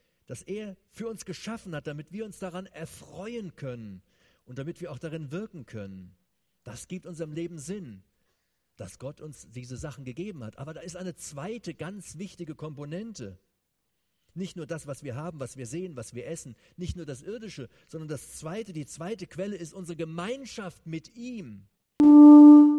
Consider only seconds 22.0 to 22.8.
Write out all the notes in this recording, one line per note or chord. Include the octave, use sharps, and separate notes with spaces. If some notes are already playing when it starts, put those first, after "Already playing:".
Already playing: D4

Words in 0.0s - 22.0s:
das er für uns geschaffen hat, damit wir uns daran erfreuen können und damit wir auch darin wirken können. Das gibt unserem Leben Sinn, dass Gott uns diese Sachen gegeben hat. Aber da ist eine zweite ganz wichtige Komponente. Nicht nur das, was wir haben, was wir sehen, was wir essen, nicht nur das Irdische, sondern das zweite, die zweite Quelle ist unsere Gemeinschaft mit ihm,